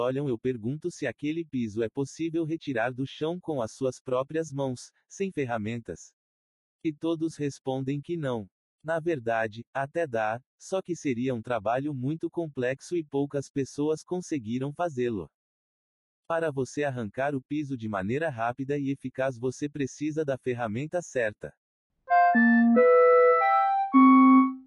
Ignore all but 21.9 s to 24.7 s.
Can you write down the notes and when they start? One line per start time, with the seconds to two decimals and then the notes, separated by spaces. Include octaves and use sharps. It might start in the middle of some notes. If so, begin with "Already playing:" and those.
22.10 C5 F5
22.35 A#3 A5
22.76 B4 E5
23.41 G5
23.94 C4 C#6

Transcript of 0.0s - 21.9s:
olham eu pergunto se aquele piso é possível retirar do chão com as suas próprias mãos, sem ferramentas. E todos respondem que não. Na verdade, até dá, só que seria um trabalho muito complexo e poucas pessoas conseguiram fazê-lo. Para você arrancar o piso de maneira rápida e eficaz, você precisa da ferramenta certa.